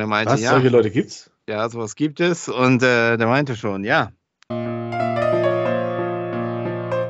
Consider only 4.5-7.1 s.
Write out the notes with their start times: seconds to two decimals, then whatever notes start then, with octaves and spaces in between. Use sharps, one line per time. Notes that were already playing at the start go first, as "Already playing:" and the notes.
Already playing: A#2 D#5
4.66 A#2
4.92 F5
5.00 A#2 E5
5.16 D5
5.22 D#5
5.33 F3
5.43 C#5
5.65 A#2 C5
5.98 F3
6.33 A#2
6.65 F3
6.92 C5